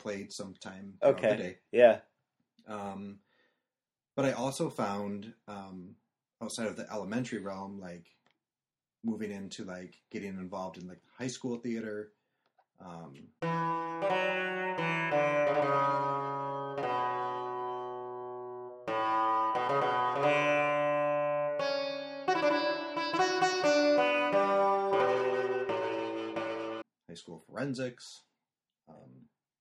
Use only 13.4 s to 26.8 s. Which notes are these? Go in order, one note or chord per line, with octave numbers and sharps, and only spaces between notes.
E3
G3
F#3
E3
D3
C#3
D3
C#3
C#3
B2
A2
B2
C#3
B2
C#3
D3
C#4
F#4
E4
D4
E4
E4
E4
F#4
F#4
D4
B3
G3
A2
B2
A2
A2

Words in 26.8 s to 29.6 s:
high school forensics, um,